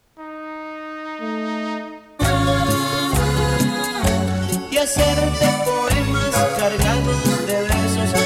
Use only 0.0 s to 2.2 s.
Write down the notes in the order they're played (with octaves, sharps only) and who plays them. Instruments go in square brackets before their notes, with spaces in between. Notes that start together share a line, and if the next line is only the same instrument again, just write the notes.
[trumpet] D#4
[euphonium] A3